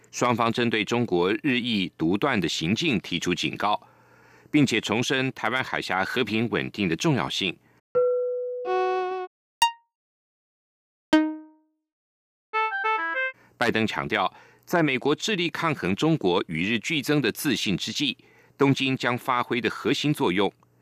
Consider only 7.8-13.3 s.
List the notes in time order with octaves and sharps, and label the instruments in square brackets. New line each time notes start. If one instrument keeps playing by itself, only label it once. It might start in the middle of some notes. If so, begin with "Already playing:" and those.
[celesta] B4
[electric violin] F#4
[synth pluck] A#5
D#4
[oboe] A4
G5
A4
E4
C5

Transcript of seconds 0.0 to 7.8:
双方针对中国日益独断的行径提出警告。并且重申台湾海峡和平稳定的重要性。